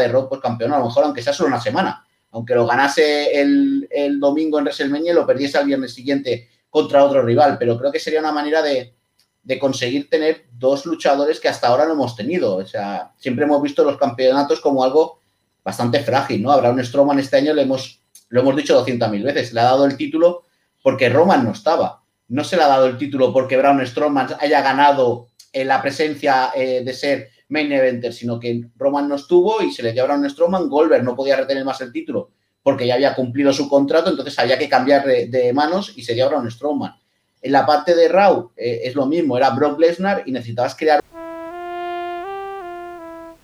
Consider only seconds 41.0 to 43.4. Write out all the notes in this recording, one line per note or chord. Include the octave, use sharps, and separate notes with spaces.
E4
F4
G4
F4
E4